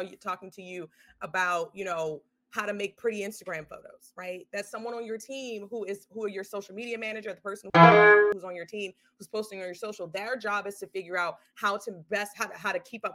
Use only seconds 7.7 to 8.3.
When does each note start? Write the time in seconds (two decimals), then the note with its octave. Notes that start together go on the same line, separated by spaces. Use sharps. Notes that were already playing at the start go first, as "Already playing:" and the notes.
7.74 E3
7.83 A#3
7.91 G#3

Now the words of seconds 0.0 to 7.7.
talking to you about, you know, how to make pretty Instagram photos, right? That's someone on your team who is who are your social media manager, the person